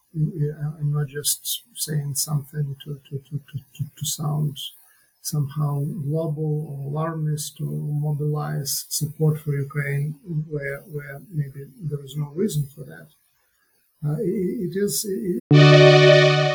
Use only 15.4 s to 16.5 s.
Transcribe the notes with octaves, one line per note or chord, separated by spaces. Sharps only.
D3 F#4 D5 D#5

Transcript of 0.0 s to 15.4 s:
I'm not just saying something to to, to, to, to sound somehow global or alarmist or mobilize support for Ukraine where, where maybe there is no reason for that. Uh, it, it is it,